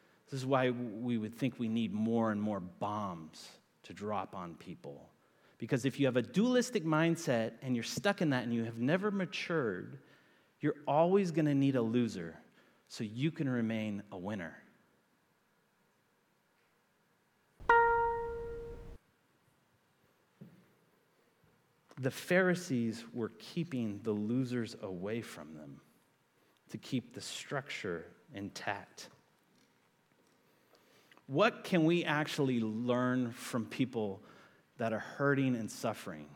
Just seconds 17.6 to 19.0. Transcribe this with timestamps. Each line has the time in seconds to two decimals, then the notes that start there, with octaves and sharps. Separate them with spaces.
17.69 A#4